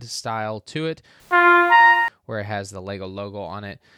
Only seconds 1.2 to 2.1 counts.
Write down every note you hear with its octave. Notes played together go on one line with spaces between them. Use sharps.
F4
A#5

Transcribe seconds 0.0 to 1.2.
style to it